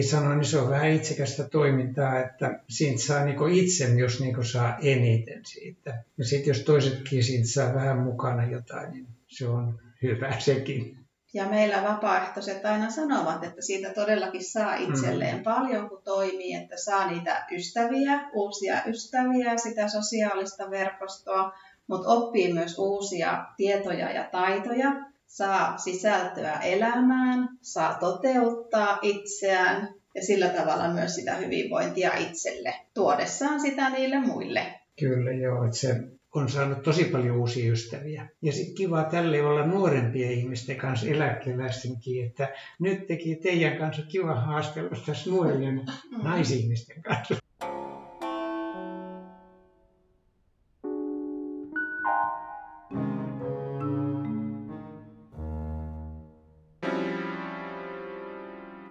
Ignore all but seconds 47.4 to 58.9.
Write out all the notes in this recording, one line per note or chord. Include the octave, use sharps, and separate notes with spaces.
C#2 C3 F3 F#3
A3 C4 E4
F#3
D4 F#4 G#4
D#4 F#6
D#5 F5 G5 G#5 A#5 C6
C3 D#3 G#3 C#4 G4
C#3 B4
A2 D4 E6
A3
D#3
D#2
F3 G3 C4 C#4 E4 F#4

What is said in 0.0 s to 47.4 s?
sanoin, niin se on vähän itsekästä toimintaa, että siitä saa niin itse, jos niin saa eniten siitä. Ja sitten jos toisetkin siitä saa vähän mukana jotain, niin se on hyvä sekin. Ja meillä vapaaehtoiset aina sanovat, että siitä todellakin saa itselleen mm. paljon, kun toimii, että saa niitä ystäviä, uusia ystäviä, sitä sosiaalista verkostoa, mutta oppii myös uusia tietoja ja taitoja saa sisältöä elämään, saa toteuttaa itseään ja sillä tavalla myös sitä hyvinvointia itselle, tuodessaan sitä niille muille. Kyllä joo, että se on saanut tosi paljon uusia ystäviä. Ja sitten kiva tälle olla nuorempien ihmisten kanssa eläkeläistenkin, että nyt teki teidän kanssa kiva haastella tässä nuorien mm. naisihmisten kanssa.